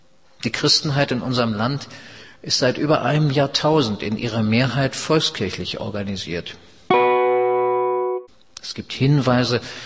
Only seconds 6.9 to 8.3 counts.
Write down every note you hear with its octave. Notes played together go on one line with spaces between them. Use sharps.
F#4 B4